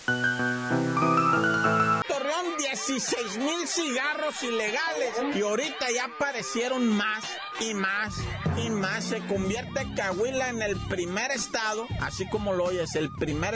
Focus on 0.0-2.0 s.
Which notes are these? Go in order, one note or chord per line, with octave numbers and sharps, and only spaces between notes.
B2 F#6
G6
B2
C3 E3
D6
C3 E3 D#6
E6
A2 E3 F6
F#6
F6
A2 E3 E6
E6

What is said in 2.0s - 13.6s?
Torreón 16 mil cigarros ilegales y ahorita ya aparecieron más y más y más. Se convierte Cahuila en el primer estado, así como lo oyes, el primer